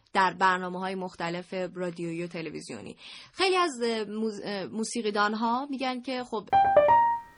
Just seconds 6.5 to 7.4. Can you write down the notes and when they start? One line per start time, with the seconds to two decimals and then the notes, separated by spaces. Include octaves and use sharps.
6.53 G5
6.65 G5
6.76 D5
6.88 A#5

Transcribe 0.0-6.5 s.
در برنامه های مختلف رادیویی و تلویزیونی. خیلی از موسیقیدان ها میگن که خب